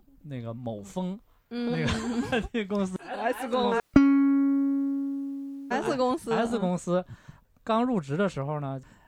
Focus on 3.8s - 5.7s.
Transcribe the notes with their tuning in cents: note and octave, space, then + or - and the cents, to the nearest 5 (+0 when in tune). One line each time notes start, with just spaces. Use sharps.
C#4 -5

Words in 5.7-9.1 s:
S 公司。S 公司 刚入职的时候呢，